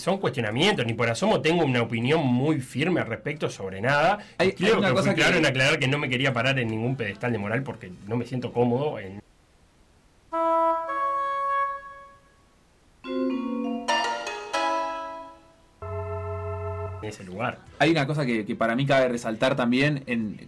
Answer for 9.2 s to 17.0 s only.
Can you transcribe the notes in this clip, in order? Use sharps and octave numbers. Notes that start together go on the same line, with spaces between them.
E4
C#5
C4 F4 F#4 C5
A#3 C#4 B4
A#3 F5
E3 D5 F5 A#5
A#4
G#4
C#4 E4 G#5
F#2 G#4 E5 A5 C6 E6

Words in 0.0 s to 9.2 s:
son cuestionamientos, ni por asomo tengo una opinión muy firme al respecto sobre nada. Hay, una cosa claro en aclarar que no me quería parar en ningún pedestal de moral porque no me siento cómodo en